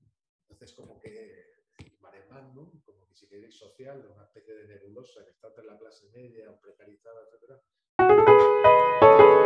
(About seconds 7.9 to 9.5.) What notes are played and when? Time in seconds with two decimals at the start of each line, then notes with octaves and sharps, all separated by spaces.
7.99 F#4
8.09 G#4
8.18 A4
8.27 G#4 B4
8.64 B4 D#5
9.02 A4 C#5
9.19 G#4 B4